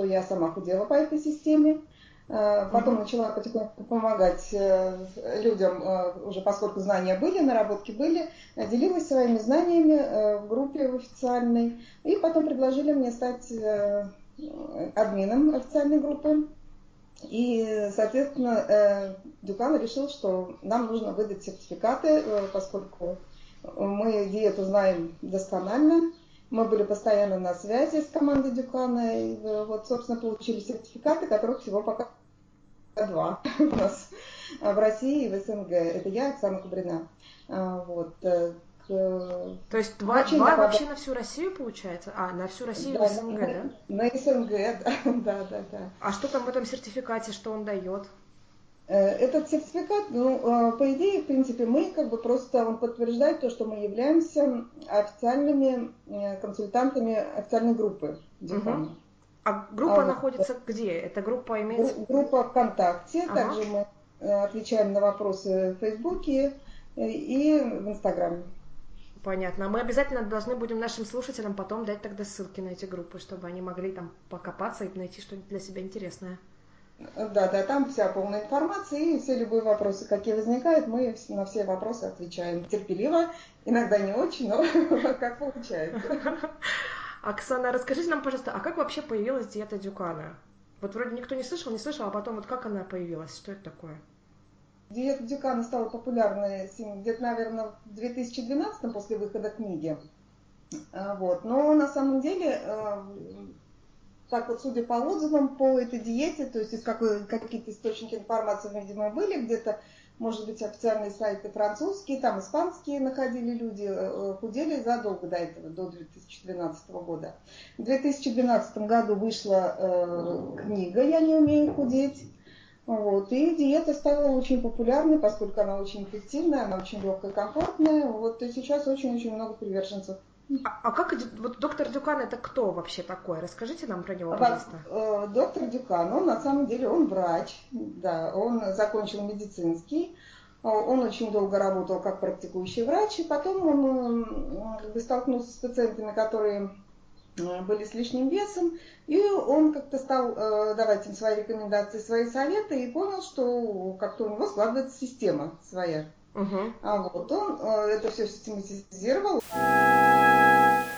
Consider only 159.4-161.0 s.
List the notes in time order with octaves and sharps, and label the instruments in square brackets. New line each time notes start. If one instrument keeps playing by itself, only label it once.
[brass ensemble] C2 B3 E5 G#5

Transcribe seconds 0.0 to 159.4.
я сама худела по этой системе. Потом mm-hmm. начала потихоньку помогать людям, уже поскольку знания были, наработки были, делилась своими знаниями в группе в официальной. И потом предложили мне стать админом официальной группы. И, соответственно, э, Дюкан решил, что нам нужно выдать сертификаты, э, поскольку мы диету знаем досконально. Мы были постоянно на связи с командой Дюкана. И э, вот, собственно, получили сертификаты, которых всего пока два у нас в России и в СНГ. Это я, Оксана Кубрина. Вот. То есть два, два вообще на всю Россию получается? А, на всю Россию да, СНГ, на, да? На СНГ, да, да, да, да. А что там в этом сертификате, что он дает? Э, этот сертификат, ну, э, по идее, в принципе, мы как бы просто, он подтверждает то, что мы являемся официальными э, консультантами официальной группы Угу. А группа а, находится вот, где? Это группа имеется? Группа ВКонтакте, ага. также мы отвечаем на вопросы в Фейсбуке и в Инстаграме. Понятно. А мы обязательно должны будем нашим слушателям потом дать тогда ссылки на эти группы, чтобы они могли там покопаться и найти что-нибудь для себя интересное. Да, да, там вся полная информация и все любые вопросы, какие возникают, мы на все вопросы отвечаем терпеливо, иногда не очень, но как получается. Оксана, расскажите нам, пожалуйста, а как вообще появилась диета Дюкана? Вот вроде никто не слышал, не слышал, а потом вот как она появилась, что это такое? Диета Дюкана стала популярной где-то, наверное, в 2012 после выхода книги. А, вот. Но на самом деле, э, так вот, судя по отзывам по этой диете, то есть какие-то источники информации, видимо, были где-то, может быть, официальные сайты французские, там испанские находили люди, э, э, худели задолго до этого, до 2012 года. В 2012 году вышла книга «Я не умею худеть», вот. И диета стала очень популярной, поскольку она очень эффективная, она очень легкая, комфортная. Вот. И сейчас очень-очень много приверженцев. А, а как вот доктор Дюкан это кто вообще такой? Расскажите нам про него, пожалуйста. Э, доктор Дюкан, он на самом деле он врач, да, он закончил медицинский, он очень долго работал как практикующий врач, и потом он как бы, столкнулся с пациентами, которые были с лишним весом, и он как-то стал э, давать им свои рекомендации, свои советы, и понял, что как-то у него складывается система своя. Uh-huh. А вот он э, это все систематизировал,